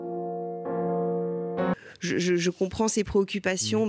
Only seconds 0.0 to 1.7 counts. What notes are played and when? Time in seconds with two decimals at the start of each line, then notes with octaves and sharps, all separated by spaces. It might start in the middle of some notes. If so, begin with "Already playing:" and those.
Already playing: F3 A#3 C#4 F4
0.65 F3 A#3 C#4 F4
1.57 F#3 C4 F#4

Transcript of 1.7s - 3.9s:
je, comprends ses préoccupations, mm.